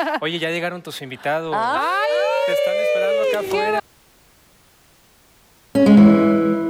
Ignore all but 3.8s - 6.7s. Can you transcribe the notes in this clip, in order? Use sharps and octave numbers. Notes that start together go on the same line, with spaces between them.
C#4
G#3
E3